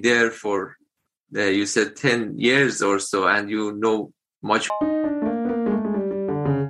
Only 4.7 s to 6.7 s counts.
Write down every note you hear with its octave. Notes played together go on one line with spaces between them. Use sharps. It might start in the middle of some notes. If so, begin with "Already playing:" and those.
Already playing: D#5 G#5 C6
D#4
D4
A3
A#3
B3
A#3
G#3
A3
G#3
G3
G3
D3
C#3